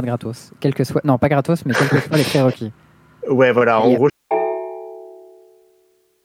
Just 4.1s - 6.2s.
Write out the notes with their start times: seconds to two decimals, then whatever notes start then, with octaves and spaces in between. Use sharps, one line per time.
4.31 E4 F#4 A4 E5 G5 G#5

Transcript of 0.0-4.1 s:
gratos. Quel que soit... Non, pas gratos, mais quels que soient les prérequis. Ouais, voilà, en gros.